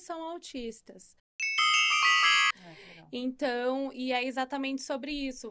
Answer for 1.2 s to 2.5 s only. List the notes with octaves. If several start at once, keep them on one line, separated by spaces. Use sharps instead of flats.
C#7 E7
D#6 E6 C7 C#7 G7
C#7 E7 F7
D6 D#6 D7
C#6 D#6 B6 F7 F#7
D6 E6 G#6 C7 F#7 G7